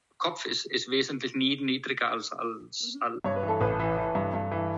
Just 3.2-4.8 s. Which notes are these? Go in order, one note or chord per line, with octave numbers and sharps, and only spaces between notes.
G2 C#5
B4
E3
A4
A1 B4
E3
E3
G2
G2
E3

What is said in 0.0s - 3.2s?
Kopf ist, ist wesentlich niedriger als, als, mhm.